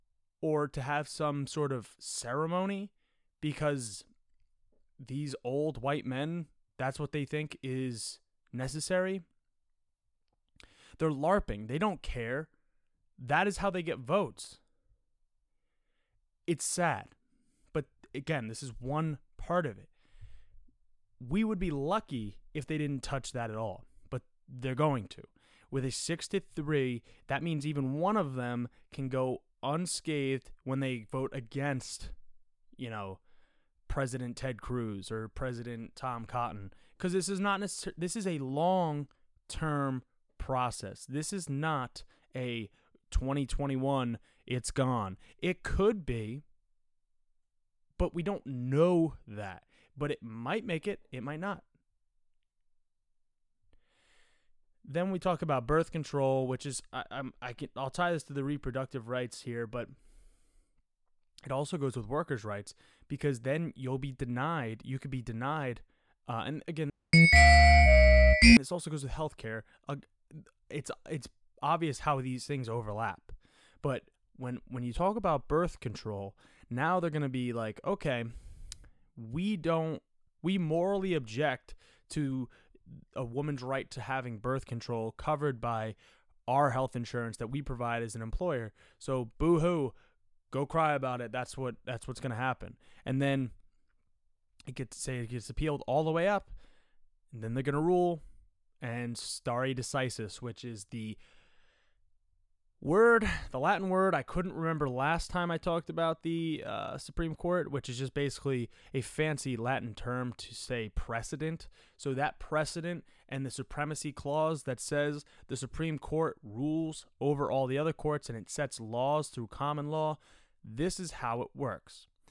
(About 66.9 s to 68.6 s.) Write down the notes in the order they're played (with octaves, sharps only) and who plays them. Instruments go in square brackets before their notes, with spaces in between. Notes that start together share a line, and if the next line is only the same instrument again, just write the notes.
[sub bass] E3 [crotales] C#7
[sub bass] D2 [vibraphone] F5 [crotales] B6 D7
[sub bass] B1 [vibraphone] D#5
[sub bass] A#1 [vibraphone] A#3 [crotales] C7 D7 D#7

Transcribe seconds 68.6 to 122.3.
this also goes with healthcare. Uh, it's it's obvious how these things overlap. But when when you talk about birth control, now they're going to be like, okay, we don't we morally object to a woman's right to having birth control covered by our health insurance that we provide as an employer. So boo-hoo, go cry about it. That's what that's what's going to happen. And then it gets say it gets appealed all the way up, and then they're going to rule and stare decisis, which is the word, the Latin word I couldn't remember last time I talked about the uh, Supreme Court, which is just basically a fancy Latin term to say precedent. So that precedent and the supremacy clause that says the Supreme Court rules over all the other courts and it sets laws through common law, this is how it works.